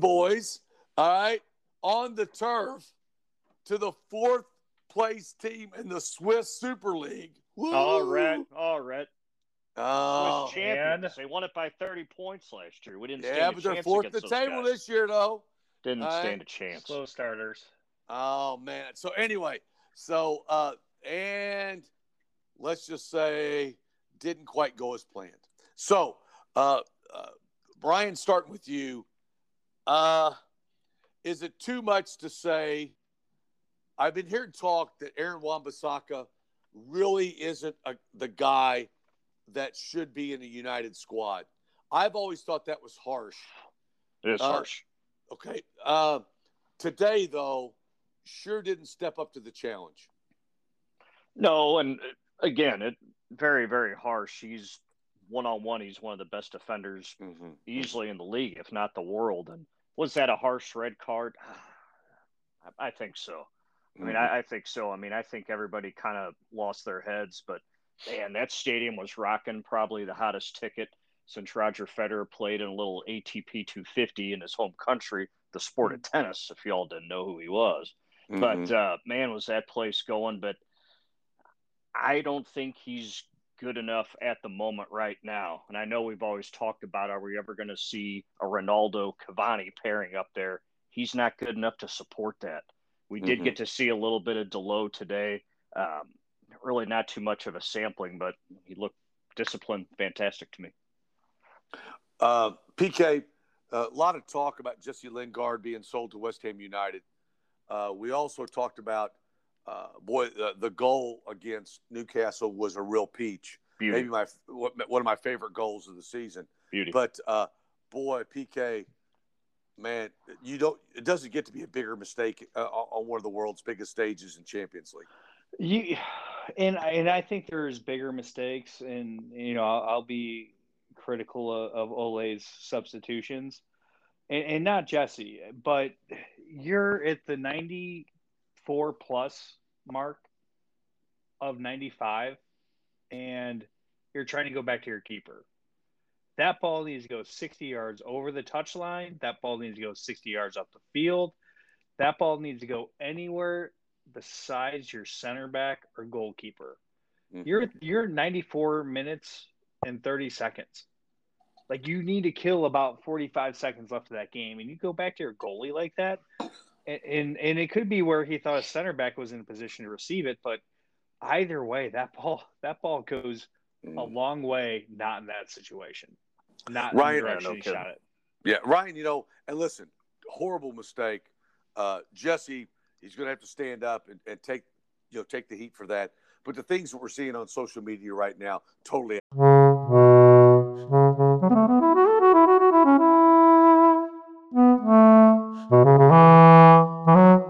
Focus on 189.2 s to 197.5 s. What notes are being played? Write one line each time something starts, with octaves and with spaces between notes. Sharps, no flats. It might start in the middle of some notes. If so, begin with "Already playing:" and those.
C#3
B2
C#3
C#3
F#3
B3
A3
B3
E4
F#4
A4
F#4
E4
F#4
F#4
E4
C#4
E4
B3
A3
B2
C#3
C#3
E3
E3
F#3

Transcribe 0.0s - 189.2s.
boys. All right, on the turf to the fourth place team in the Swiss Super League. All Woo! right, all right. Oh, Swiss champions. They won it by 30 points last year. We didn't yeah, stand but a they're chance fourth at the against those table guys. this year, though. Didn't All right. stand a chance. Slow starters. Oh man. So anyway, so uh and let's just say didn't quite go as planned. So uh, uh Brian, starting with you, uh is it too much to say I've been hearing talk that Aaron Wan-Bissaka really isn't a, the guy that should be in the United squad. I've always thought that was harsh. It is Uh, harsh. Okay. Uh, today, though, sure didn't step up to the challenge. No, and again, it very, very harsh. He's one on one. He's one of the best defenders Mm-hmm. easily in the league, if not the world. And was that a harsh red card? I, I think so. I mean, I, I think so. I mean, I think everybody kind of lost their heads, but man, that stadium was rocking. Probably the hottest ticket since Roger Federer played in a little ATP 250 in his home country, the sport of tennis. If y'all didn't know who he was, Mm-hmm. but uh, man, was that place going? But I don't think he's good enough at the moment right now. And I know we've always talked about are we ever going to see a Ronaldo Cavani pairing up there? He's not good enough to support that. We did Mhm. get to see a little bit of Dalot today. Um, really, not too much of a sampling, but he looked disciplined, fantastic to me. uh, PK, a lot of talk about Jesse Lingard being sold to West Ham United. Uh, we also talked about, uh, boy, the, the goal against Newcastle was a real peach. Beauty, Maybe my one of my favorite goals of the season. beauty. But uh, boy, PK, man, you don't. It doesn't get to be a bigger mistake uh, on one of the world's biggest stages in Champions League. You and and I think there's bigger mistakes, and you know I'll, I'll be critical of, of Ole's substitutions, and, and not Jesse, but you're at the 94 plus mark of 95, and you're trying to go back to your keeper. That ball needs to go 60 yards over the touchline. That ball needs to go 60 yards up the field. That ball needs to go anywhere besides your center back or goalkeeper. Mhm. You're you're 94 minutes and 30 seconds. Like you need to kill about 45 seconds left of that game, and you go back to your goalie like that, and and, and it could be where he thought a center back was in a position to receive it, but either way, that ball that ball goes a long way not in that situation, not in Ryan- the direction Yeah, no he shot it. Yeah, Ryan, you know, and listen, horrible mistake. Uh, Jesse, he's going to have to stand up and, and take, you know, take the heat for that. But the things that we're seeing on social media right now, totally